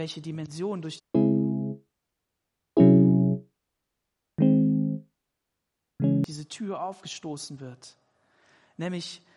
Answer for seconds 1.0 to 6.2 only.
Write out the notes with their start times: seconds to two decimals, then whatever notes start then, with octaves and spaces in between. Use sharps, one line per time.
1.14 C#3 G#3 C4 E4 G#4
2.77 C3 F#3 C#4 E4 G#4
4.38 D#3 G#3 C4
6.00 C#3 E3 G#3 C#4